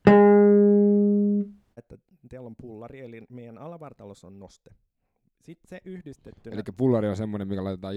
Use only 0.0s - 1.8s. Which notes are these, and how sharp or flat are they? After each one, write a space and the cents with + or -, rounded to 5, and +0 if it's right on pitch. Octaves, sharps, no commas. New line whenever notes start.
G#3 -25